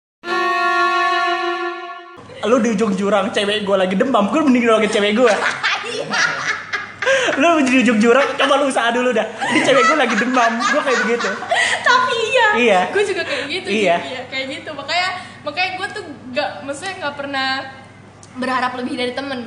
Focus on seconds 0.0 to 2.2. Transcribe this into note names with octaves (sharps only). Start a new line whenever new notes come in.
F4 F#4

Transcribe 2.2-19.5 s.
lo di ujung jurang cewek gue lagi demam gue mending nolongin cewek gue lo di ujung jurang coba lu usaha dulu dah ini cewek gue lagi demam gue kayak begitu tapi iya Iya. gue juga kayak gitu Iya. Ji. kayak gitu makanya makanya gue tuh gak maksudnya nggak pernah berharap lebih dari temen.